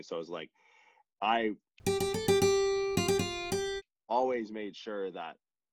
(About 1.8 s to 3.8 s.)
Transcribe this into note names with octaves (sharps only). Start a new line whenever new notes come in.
G4
G4
A4
G4
G4
F4
G4
F4
G4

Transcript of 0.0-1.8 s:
So I was like, I